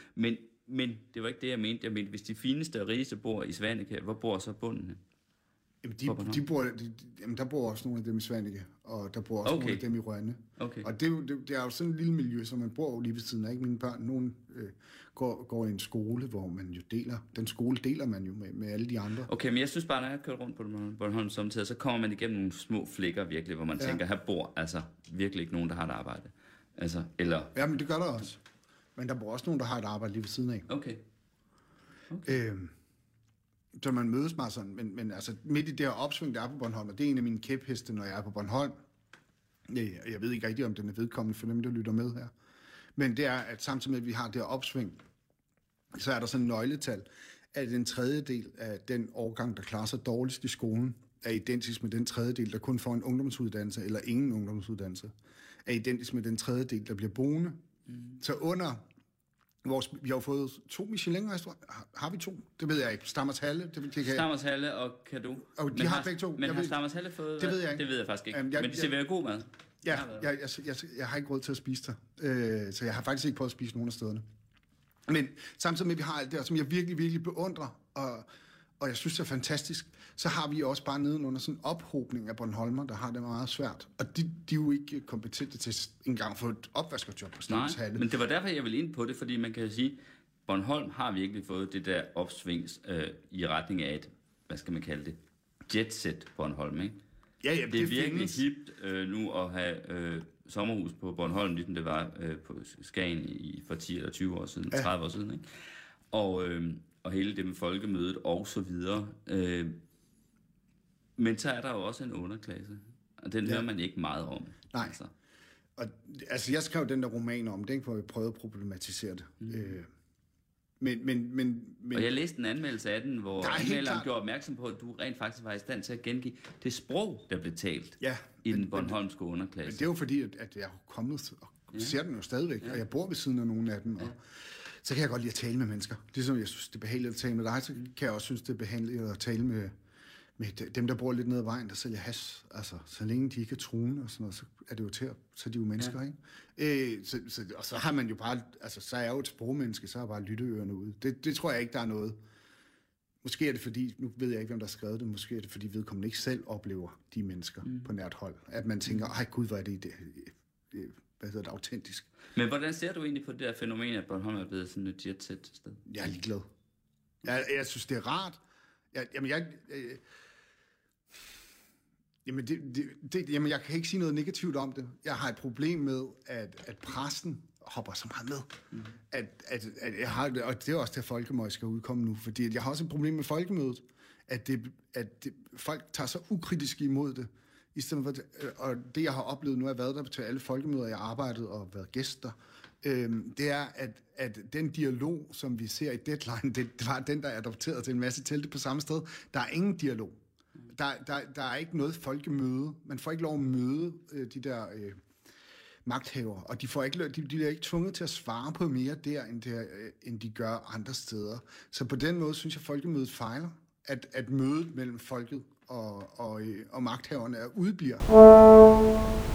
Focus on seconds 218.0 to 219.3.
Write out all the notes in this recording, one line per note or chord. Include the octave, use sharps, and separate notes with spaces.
A3